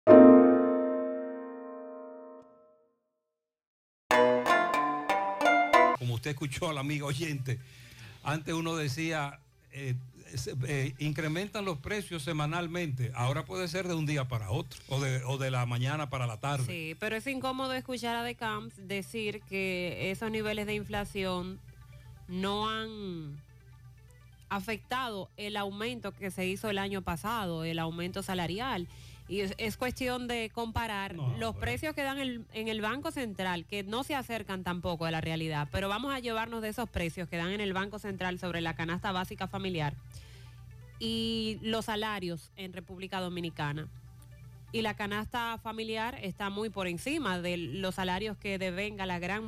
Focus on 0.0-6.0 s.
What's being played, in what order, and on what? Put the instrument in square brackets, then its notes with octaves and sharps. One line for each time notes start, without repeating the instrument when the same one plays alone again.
[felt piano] A#3 C4 D#4 F4 A4 D#5
[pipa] B2 B4
F3 A3 F4
D3
G3
D4 F5
B3 E4 F4 B4